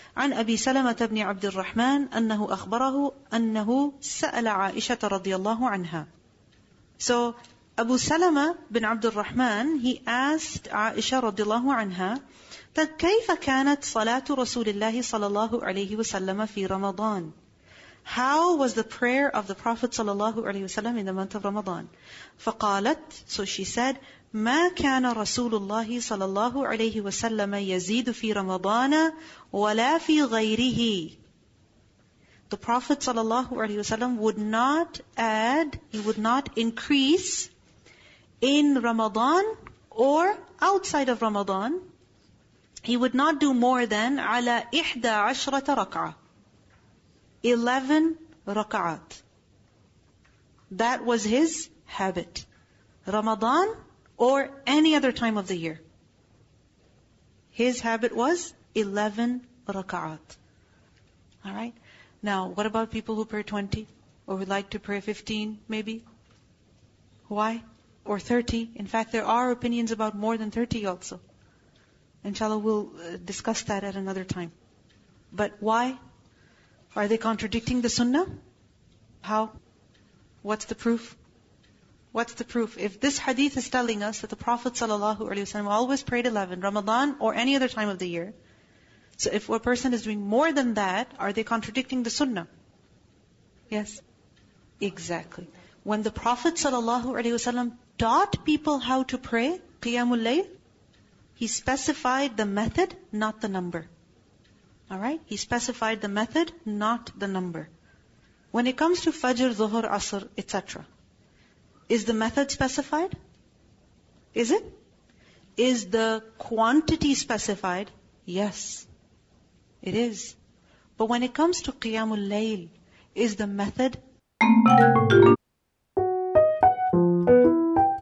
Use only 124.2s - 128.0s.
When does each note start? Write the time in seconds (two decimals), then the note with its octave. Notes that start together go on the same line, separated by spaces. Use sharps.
124.41 A3 A#3 C4
124.66 C3 F#5 G5
124.78 A#4 G5 F#6 G#6
124.96 A2
125.10 F4 G4
125.23 A#3 D4
125.97 F#4
126.35 D#5
126.63 F#5
126.93 F3
127.27 B3
127.44 E4
127.76 G5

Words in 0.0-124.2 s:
عن أبي سلمة بن عبد الرحمن أنه أخبره أنه سأل عائشة رضي الله عنها. So Abu Salama bin Abdul Rahman, he asked Aisha الله عنها that كيف كانت صلاة رسول الله صلى الله عليه وسلم في رمضان? How was the prayer of the Prophet صلى الله عليه وسلم in the month of Ramadan? فقالت, so she said, ما كان رسول الله صلى الله عليه وسلم يزيد في رمضان ولا في غيره The Prophet صلى الله عليه وسلم would not add, he would not increase in Ramadan or outside of Ramadan. He would not do more than على إحدى عشرة ركعة 11 rak'at. That was his habit. Ramadan or any other time of the year. His habit was 11 rak'at. Alright? Now, what about people who pray 20? Or would like to pray 15, maybe? Why? Or 30? In fact, there are opinions about more than 30 also. Inshallah, we'll uh, discuss that at another time. But why? Are they contradicting the sunnah? How? What's the proof? What's the proof? If this hadith is telling us that the Prophet ﷺ always prayed 11, Ramadan or any other time of the year, so if a person is doing more than that, are they contradicting the sunnah? Yes. Exactly. When the Prophet ﷺ taught people how to pray, Qiyamul Layl, He specified the method, not the number. Alright? He specified the method, not the number. When it comes to Fajr, Dhuhr, Asr, etc., is the method specified? Is it? Is the quantity specified? Yes. It is. But when it comes to Qiyamul Layl, is the method